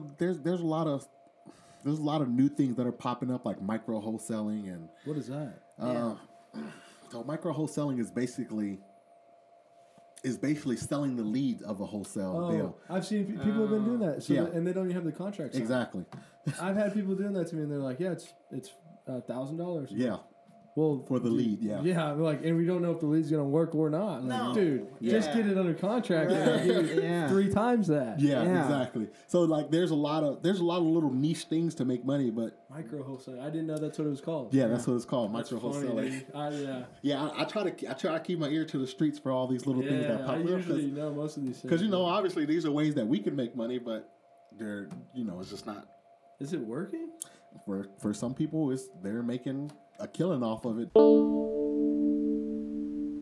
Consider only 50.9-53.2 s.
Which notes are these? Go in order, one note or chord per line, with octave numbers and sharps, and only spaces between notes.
A3 D4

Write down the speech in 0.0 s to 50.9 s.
There's there's a lot of there's a lot of new things that are popping up, like micro wholesaling and What is that? Uh, so micro wholesaling is basically is basically selling the lead of a wholesale Oh, deal. I've seen pe- people have been doing that. So Yeah. and they don't even have the contract. signed. Exactly. I've had people doing that to me, and they're like, "Yeah, it's it's a thousand dollars." Yeah. Well, For the lead, yeah. yeah. Like, and we don't know if the lead's gonna work or not. Like, No. dude, just get it under contract. and I'll give you Yeah. three times that. Yeah, Yeah. exactly. So like, there's a lot of there's a lot of little niche things to make money, but Micro wholesale. I didn't know that's what it was called. yeah, that's what it's called, That's micro funny, wholesaling. I, yeah. Yeah, I, I try to I try to keep my ear to the streets for all these little things that pop I up usually know most of these things. because you know obviously these are ways that we can make money, but they're you know it's just not is it working? for for some people it's they're making a killing off of it.